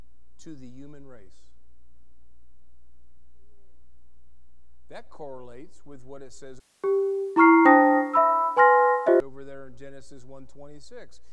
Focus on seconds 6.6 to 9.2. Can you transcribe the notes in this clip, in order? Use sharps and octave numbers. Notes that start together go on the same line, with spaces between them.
G4
E4 A#5 C#6 F6 C7
D4 C5 G5 A5 D#6 A#6
E5 B5 E6
B4 G#5 C6 F6 A#6
F4 G4 C5 D#5 E5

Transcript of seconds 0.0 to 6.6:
to the human race. That correlates with what it says